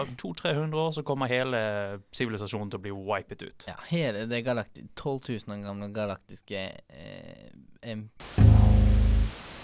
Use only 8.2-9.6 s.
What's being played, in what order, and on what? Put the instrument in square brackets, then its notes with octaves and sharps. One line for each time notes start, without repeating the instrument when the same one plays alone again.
[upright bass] G#1 D#2